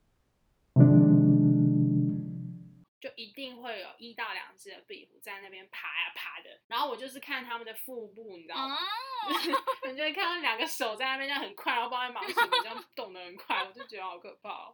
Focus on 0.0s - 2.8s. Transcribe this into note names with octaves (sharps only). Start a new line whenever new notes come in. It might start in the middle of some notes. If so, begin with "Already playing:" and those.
C3 D#3 F3 G#3 D4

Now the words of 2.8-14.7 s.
就一定会有一到两只的壁虎在那边爬呀爬的，然后我就是看他们的腹部，你知道吗？哦，你就会看到两个手在那边这样很快，然后不知道在忙什么，这样动得很快，我就觉得好可怕哦。